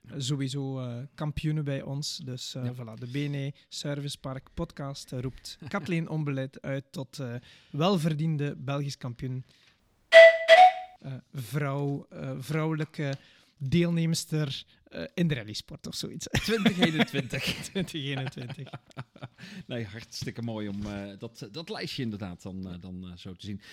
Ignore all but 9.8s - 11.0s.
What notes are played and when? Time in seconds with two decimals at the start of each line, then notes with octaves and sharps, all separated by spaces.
10.13 E5
10.49 E5
10.56 F#5